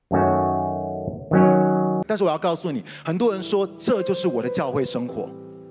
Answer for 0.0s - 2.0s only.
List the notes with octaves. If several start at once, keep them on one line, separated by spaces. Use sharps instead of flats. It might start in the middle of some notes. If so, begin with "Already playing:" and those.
F#2 D#3 A3 C#4 F#4
D#3 F#3 C#4